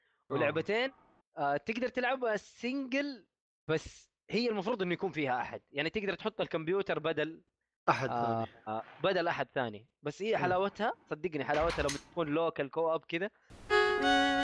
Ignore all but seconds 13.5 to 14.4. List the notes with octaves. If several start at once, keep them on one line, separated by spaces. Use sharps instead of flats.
F#4 G#4
C#4 F#5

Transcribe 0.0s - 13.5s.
ولعبتين آه تقدر تلعبها single بس هي المفروض إنه يكون فيها أحد. يعني تقدر تحط الكمبيوتر بدل أحد آه ثاني. آه بدل أحد ثاني. بس هي مم. حلاوتها صدقني حلاوتها لما تكون local co-op كذا